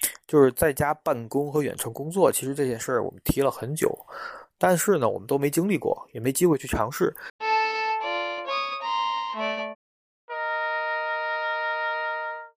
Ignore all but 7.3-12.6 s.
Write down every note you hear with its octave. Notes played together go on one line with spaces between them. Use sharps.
A4 A5
F4 D5
C#5 D#6
A#5 C6
A3 D5
A#4 D#5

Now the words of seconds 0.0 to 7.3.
就是在家办公和远程工作，其实这件事儿我们提了很久，但是呢，我们都没经历过，也没机会去尝试。